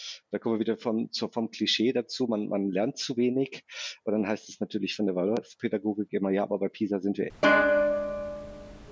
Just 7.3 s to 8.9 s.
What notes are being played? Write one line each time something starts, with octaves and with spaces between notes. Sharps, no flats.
G#3 D4 D5